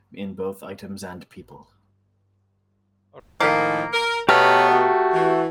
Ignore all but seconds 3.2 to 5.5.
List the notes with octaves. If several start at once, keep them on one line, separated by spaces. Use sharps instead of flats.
A2 D#3 F3 A#3
A#4
B2 A3 B3 G4 C#5 A#5 F6
F#4
E3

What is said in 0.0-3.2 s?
in both items and people. All